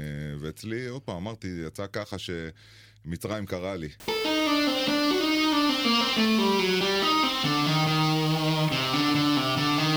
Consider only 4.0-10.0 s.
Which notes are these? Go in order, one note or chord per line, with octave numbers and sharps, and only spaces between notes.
A4
D#4
D4
C4
D4
F#4
D#4
D4
C4
A#3
C4
A3
G3
F#3
G3
D#4
C4
D3
D#3
D#3
C3
D3
D3
C3
D3
D#3